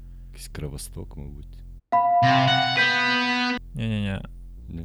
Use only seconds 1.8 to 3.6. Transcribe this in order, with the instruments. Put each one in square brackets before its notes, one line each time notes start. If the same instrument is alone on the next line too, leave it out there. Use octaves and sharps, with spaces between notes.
[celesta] F5 B5
[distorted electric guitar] C3
F#5
[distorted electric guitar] B3 B4 [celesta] G6 B6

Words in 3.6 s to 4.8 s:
Ні-ні-ні. Ні?